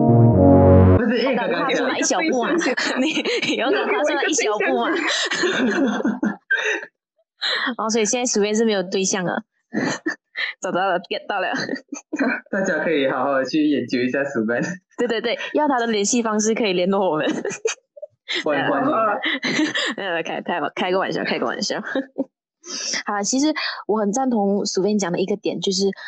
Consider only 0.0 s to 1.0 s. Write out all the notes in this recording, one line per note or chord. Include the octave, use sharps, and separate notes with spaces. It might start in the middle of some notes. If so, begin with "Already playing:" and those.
Already playing: C#3 A#3 D#4
A#2
F#2 C#3 A#3 C#4